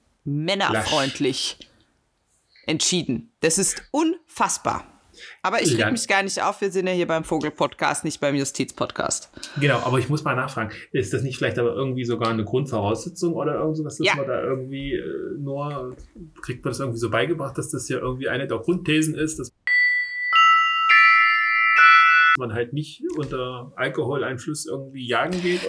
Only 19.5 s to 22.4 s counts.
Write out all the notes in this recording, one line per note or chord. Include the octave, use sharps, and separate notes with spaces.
B6
E6 F7
A6 B6 C7 D7 F7
E6 F#6 B6 D7 E7